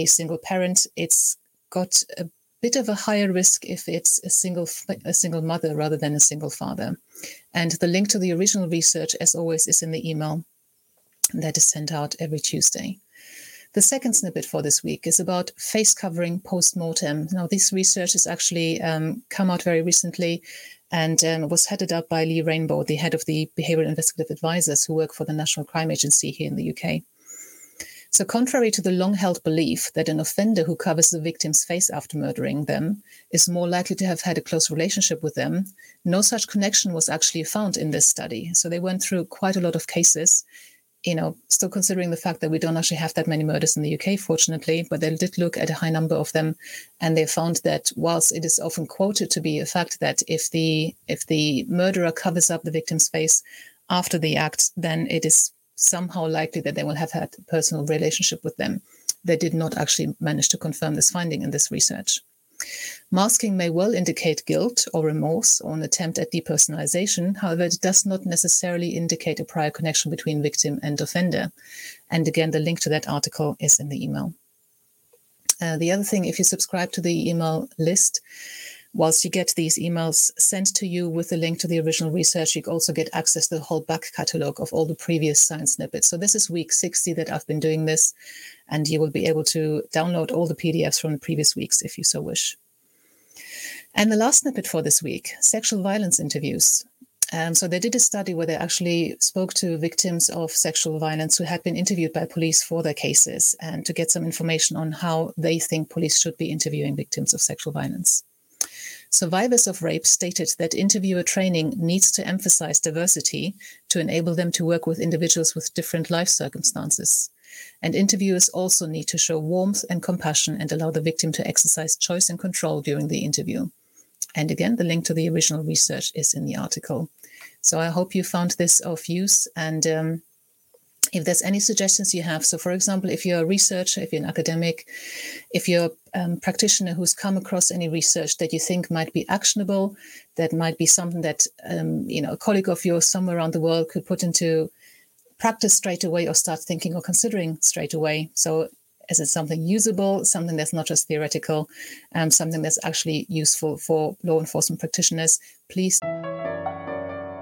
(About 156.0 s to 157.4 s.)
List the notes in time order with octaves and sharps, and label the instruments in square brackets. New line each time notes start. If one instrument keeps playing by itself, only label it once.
[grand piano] E3 E5
C#5
E5
F#2 D5
F#5
F#2 D5
D5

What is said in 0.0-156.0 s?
single parent, it's got a bit of a higher risk if it's a single a single mother rather than a single father. And the link to the original research, as always, is in the email that is sent out every Tuesday. The second snippet for this week is about face covering post mortem. Now, this research has actually um, come out very recently and um, was headed up by Lee Rainbow, the head of the Behavioral Investigative Advisors who work for the National Crime Agency here in the UK. So, contrary to the long held belief that an offender who covers the victim's face after murdering them is more likely to have had a close relationship with them, no such connection was actually found in this study. So, they went through quite a lot of cases you know, still considering the fact that we don't actually have that many murders in the UK, fortunately, but they did look at a high number of them, and they found that whilst it is often quoted to be a fact that if the if the murderer covers up the victim's face after the act, then it is somehow likely that they will have had a personal relationship with them. They did not actually manage to confirm this finding in this research. Masking may well indicate guilt or remorse or an attempt at depersonalization. However, it does not necessarily indicate a prior connection between victim and offender. And again, the link to that article is in the email. Uh, the other thing, if you subscribe to the email list, whilst you get these emails sent to you with the link to the original research, you also get access to the whole back catalog of all the previous science snippets. So this is week 60 that I've been doing this, and you will be able to download all the PDFs from the previous weeks if you so wish. And the last snippet for this week sexual violence interviews. Um, so they did a study where they actually spoke to victims of sexual violence who had been interviewed by police for their cases and to get some information on how they think police should be interviewing victims of sexual violence. Survivors of rape stated that interviewer training needs to emphasize diversity to enable them to work with individuals with different life circumstances. And interviewers also need to show warmth and compassion and allow the victim to exercise choice and control during the interview. And again, the link to the original research is in the article. So I hope you found this of use and um, if there's any suggestions you have. So, for example, if you're a researcher, if you're an academic, if you're a um, practitioner who's come across any research that you think might be actionable, that might be something that um, you know a colleague of yours somewhere around the world could put into practice straight away or start thinking or considering straight away. So is it something usable, something that's not just theoretical, um, something that's actually useful for law enforcement practitioners? Please